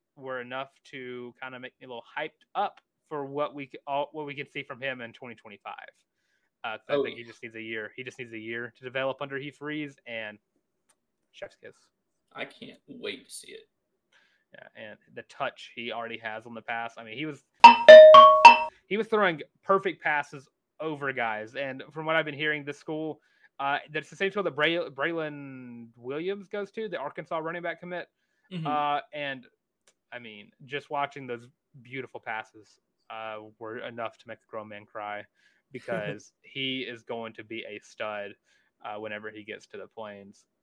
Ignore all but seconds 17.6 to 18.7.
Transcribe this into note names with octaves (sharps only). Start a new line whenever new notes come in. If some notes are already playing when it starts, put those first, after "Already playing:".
A#5
D#5
C#6
A#5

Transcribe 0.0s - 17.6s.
were enough to kind of make me a little hyped up for what we all, what we can see from him in 2025. Uh, oh. I think he just needs a year. He just needs a year to develop under Hugh Freeze and chef's kiss. I can't wait to see it. Yeah, and the touch he already has on the pass. I mean, he was